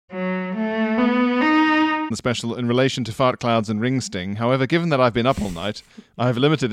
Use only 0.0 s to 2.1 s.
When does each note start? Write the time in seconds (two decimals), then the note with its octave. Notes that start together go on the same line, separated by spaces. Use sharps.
0.12 F#3
0.56 A3
0.98 B3
1.41 D#4